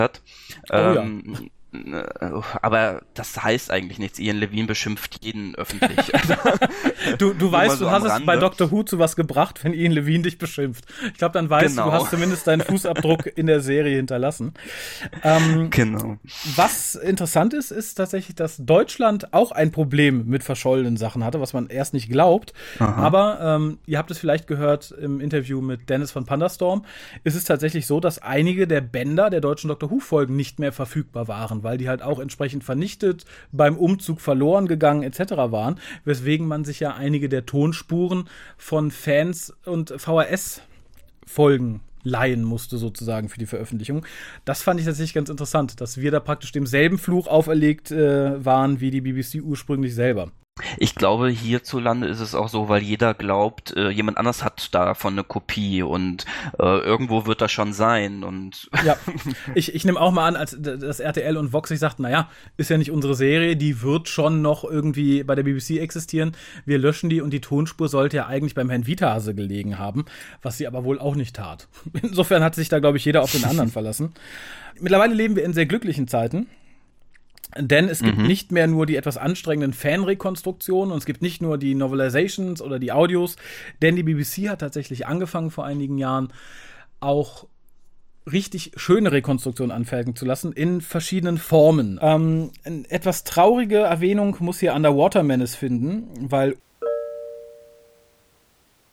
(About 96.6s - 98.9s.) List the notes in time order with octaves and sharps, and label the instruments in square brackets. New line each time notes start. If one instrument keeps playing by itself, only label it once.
[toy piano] A#4 D5